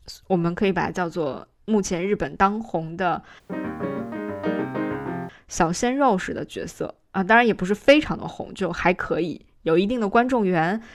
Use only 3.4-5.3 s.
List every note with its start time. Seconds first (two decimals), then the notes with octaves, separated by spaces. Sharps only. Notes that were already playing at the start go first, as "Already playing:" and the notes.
3.49 G3 C4 D#4
3.64 D#2
3.80 C#3 G3 C#4
3.96 A#2
4.12 G#3 D#4
4.28 G2
4.43 G3 A#3 D#4
4.59 C3
4.74 D#3 G#3 C4 D#4
4.91 C#2
5.06 C3 F3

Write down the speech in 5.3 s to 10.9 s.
小鲜肉式的角色啊，当然也不是非常的红，就还可以。有一定的观众缘，